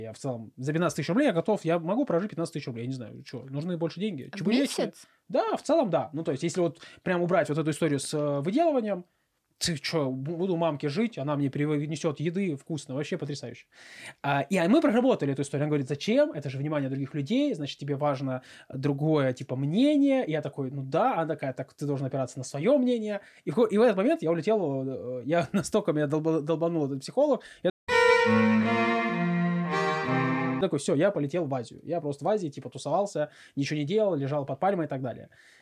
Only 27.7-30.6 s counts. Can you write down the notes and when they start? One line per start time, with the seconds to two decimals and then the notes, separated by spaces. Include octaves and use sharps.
27.89 A#4 B4
28.26 A2 A3
28.63 A#3 F4
29.13 F3
29.68 D#3 G4
30.04 C3 E3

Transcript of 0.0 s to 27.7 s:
Я в целом, за 15 тысяч рублей я готов, я могу прожить 15 тысяч рублей, я не знаю, что, нужны больше деньги. В Чебуречки? месяц? Да, в целом да. Ну, то есть, если вот прям убрать вот эту историю с э, выделыванием, ты что, буду мамке жить, она мне принесет еды, вкусно, вообще потрясающе. А, и мы проработали эту историю. Он говорит, зачем? Это же внимание других людей, значит, тебе важно другое, типа, мнение. Я такой, ну да, она такая, так ты должен опираться на свое мнение. И в, этот момент я улетел, э, я настолько меня долба- долбанул этот психолог, я